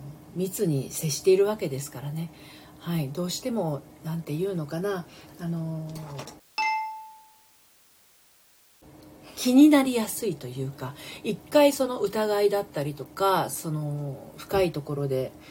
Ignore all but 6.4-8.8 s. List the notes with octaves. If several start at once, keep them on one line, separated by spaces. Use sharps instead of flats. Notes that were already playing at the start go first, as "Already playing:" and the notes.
A5 C7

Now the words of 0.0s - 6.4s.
密に接しているわけですからね。はいどうしても何て言うのかな。あの